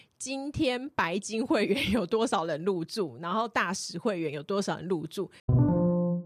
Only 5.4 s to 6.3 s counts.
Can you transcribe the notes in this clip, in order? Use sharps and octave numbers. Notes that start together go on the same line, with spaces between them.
B2
D4
F3